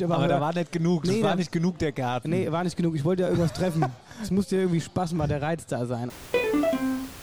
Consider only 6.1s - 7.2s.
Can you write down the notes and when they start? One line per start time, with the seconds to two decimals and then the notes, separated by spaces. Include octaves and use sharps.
6.34 B4
6.44 A4
6.53 D4
6.63 E5
6.73 C4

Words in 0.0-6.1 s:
ich aber... Aber da war nicht genug, das Nee, war da- nicht genug der Garten. Nee, war nicht genug. Ich wollte ja irgendwas treffen. Es musste ja irgendwie Spaß machen, der Reiz da sein.